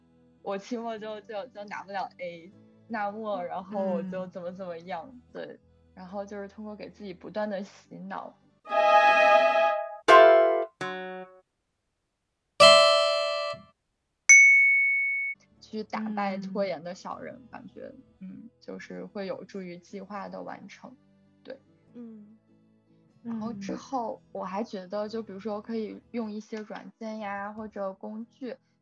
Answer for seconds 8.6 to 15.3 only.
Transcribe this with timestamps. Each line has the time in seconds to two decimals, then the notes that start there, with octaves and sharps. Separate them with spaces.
8.72 D#5 E5 G#5
10.08 F4 G4 A4 B4 E5 F5
10.81 F#3
12.60 D5 E5 C6
14.29 C#7